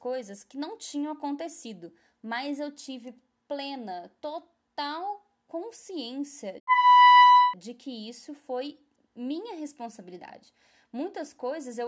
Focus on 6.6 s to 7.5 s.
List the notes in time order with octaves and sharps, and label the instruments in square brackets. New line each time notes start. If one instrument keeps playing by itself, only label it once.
[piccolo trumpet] B5